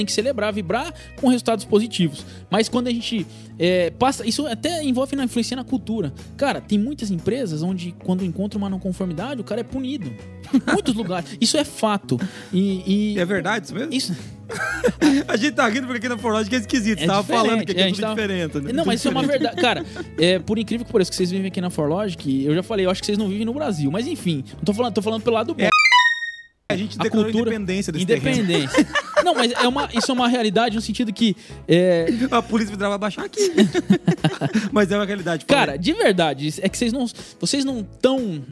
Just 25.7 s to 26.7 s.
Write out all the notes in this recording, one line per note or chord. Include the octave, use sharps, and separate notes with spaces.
D#6
D7
C7
B5
A#6